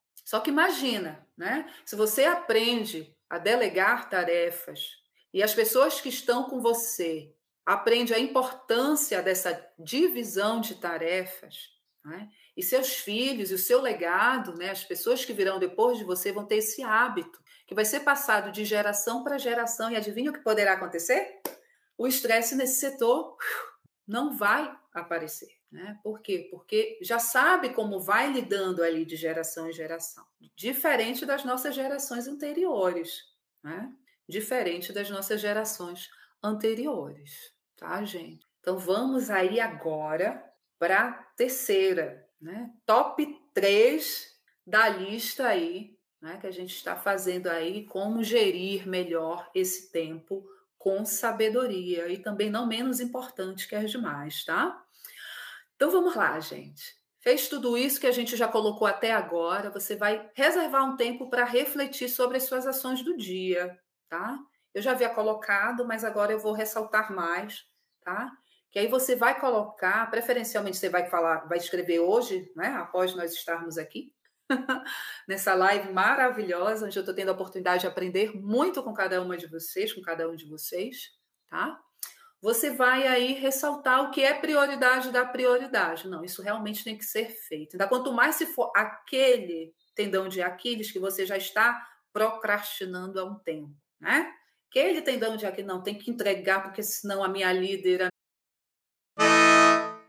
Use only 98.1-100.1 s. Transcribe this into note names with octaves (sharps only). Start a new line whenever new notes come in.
E3 A3 D#5